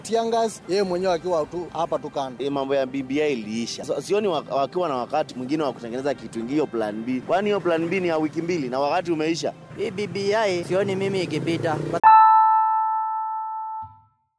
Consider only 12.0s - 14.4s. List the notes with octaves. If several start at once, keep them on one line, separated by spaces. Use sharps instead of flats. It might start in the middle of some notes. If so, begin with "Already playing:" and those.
A5 B5 E6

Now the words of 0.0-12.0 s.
tiangas, yeye mwenyewe akiwa tu hapa tu kando. Hii mambo ya BBI iliisha. So, sioni wakiwa na wakati mwingine wa kutengeneza kitu ingine, hiyo plan B. Kwani hiyo plan B ni ya wiki mbili na wakati umeisha. Hii BBI sioni mimi ikipita kwa